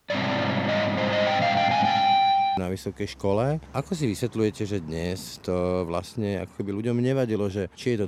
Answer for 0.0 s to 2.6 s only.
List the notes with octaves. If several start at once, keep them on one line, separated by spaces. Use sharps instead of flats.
G#2 G3 C4 D5
D#5
C5
D#5
G5
F5
G5
G#5
G5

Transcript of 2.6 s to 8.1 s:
na vysokej škole. Ako si vysvetľujete, že dnes to vlastne ako keby ľuďom nevadilo, že či je to